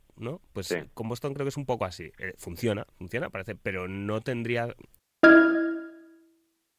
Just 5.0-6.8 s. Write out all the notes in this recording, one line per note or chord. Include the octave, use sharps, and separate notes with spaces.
E4 D#5 F6 G#6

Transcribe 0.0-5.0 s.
¿no? Pues con Boston creo que es un poco así. funciona, funciona, parece, pero no tendría,